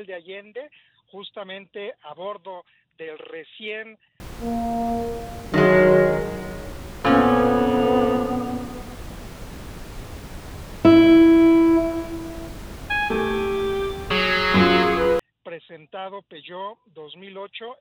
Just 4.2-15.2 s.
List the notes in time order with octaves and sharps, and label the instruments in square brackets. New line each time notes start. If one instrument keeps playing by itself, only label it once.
[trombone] A#3
[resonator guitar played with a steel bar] D#3 G#3 [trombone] F#3
[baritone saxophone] F2 [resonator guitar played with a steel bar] A#2 C#4 [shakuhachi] B3
[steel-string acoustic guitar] E4
[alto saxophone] G#5
[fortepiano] A3 [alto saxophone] G4
[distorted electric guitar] F#3 [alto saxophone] G#4
[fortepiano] F#2 [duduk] F4
[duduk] B4